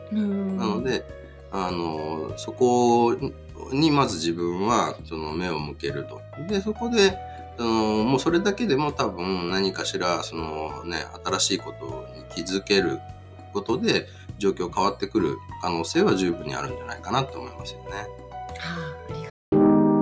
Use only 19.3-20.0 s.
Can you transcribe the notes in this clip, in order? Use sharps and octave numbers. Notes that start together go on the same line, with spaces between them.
D#3 G#3 B3 D#4 G4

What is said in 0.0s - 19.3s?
うんなので、あの、そこにまず自分はその目を向けると。で、そこで、そのもうそれだけでも多分何かしら、そのね、新しいことに気づけることで状況変わってくる可能性は十分にあるんじゃないかなと思いますよね。はあ、